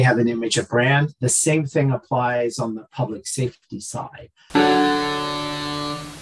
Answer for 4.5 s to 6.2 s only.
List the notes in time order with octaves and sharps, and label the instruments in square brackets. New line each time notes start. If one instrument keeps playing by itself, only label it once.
[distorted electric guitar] D3 [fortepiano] F#3 [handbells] D4 [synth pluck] G#4 A4 F#5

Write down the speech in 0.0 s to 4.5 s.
have an image of brand, the same thing applies on the public safety side.